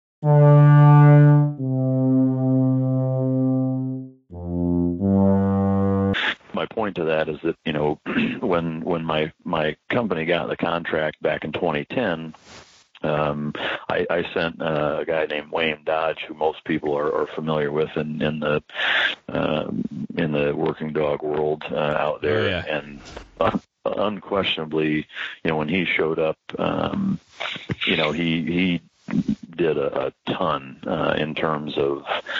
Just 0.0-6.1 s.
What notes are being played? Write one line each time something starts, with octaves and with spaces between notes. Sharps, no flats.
D3
C3
F2
G2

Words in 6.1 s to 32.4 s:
my point to that is that you know when when my my company got the contract back in 2010 um, I, I sent uh, a guy named Wayne Dodge, who most people are, are familiar with in, in the um, in the working dog world uh, out there, Oh, yeah. and uh, unquestionably, you know, when he showed up, um, you know, he he did a, a ton uh, in terms of